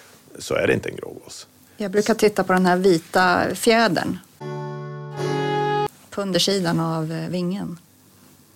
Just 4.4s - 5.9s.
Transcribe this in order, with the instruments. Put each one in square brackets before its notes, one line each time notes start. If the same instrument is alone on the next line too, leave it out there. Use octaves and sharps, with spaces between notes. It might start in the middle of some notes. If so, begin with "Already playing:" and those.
Already playing: [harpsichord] D3 A3 D4 F#4
[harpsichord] D3 F#3 C#4 E4 [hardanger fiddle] G#4